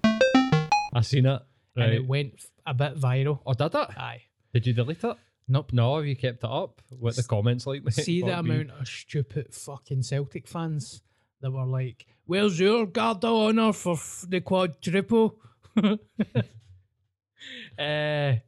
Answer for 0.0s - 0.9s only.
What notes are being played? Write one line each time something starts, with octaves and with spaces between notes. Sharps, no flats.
A3
C5
C4
D#3
G#5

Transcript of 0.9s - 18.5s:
I seen it. And it went f- a bit viral. oh, did it? Aye. Did you delete it? Nope. No, have you kept it up? What the comments like? mate? See the amount of stupid fucking Celtic fans that were like, "Where's your guard of honour for f- the quadruple?" uh, a